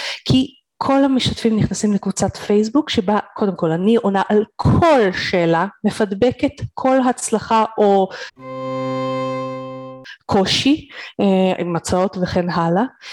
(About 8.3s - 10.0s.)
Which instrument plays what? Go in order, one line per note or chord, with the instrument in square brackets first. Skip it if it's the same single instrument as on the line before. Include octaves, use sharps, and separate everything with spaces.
[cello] C3 C5